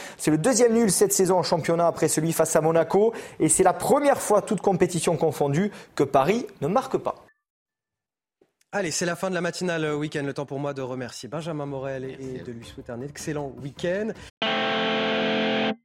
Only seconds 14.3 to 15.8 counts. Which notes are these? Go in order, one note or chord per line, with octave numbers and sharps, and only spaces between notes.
A3 C4